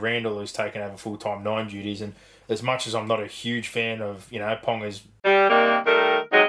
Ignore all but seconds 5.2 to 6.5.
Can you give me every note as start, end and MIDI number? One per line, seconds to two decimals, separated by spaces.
5.25 5.49 55
5.49 5.76 48
5.49 5.76 51
5.49 5.76 55
5.49 5.76 58
5.85 6.17 51
5.85 6.17 55
5.85 6.17 57
5.85 6.17 70
6.32 6.42 48
6.32 6.42 54
6.32 6.42 56
6.32 6.42 63
6.32 6.42 75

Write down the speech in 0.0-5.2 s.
Randall who's taken over full time nine duties, and as much as I'm not a huge fan of you know Ponga's